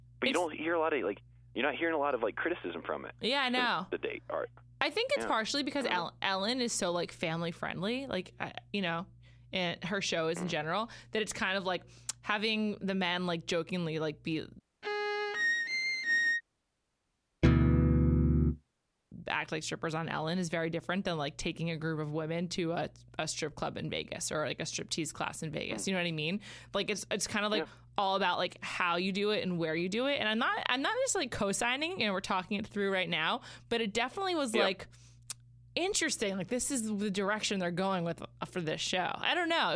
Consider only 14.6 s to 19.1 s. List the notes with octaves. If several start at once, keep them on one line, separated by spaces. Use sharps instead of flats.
G#4
A#6
C7
A#6
D2 B2 E3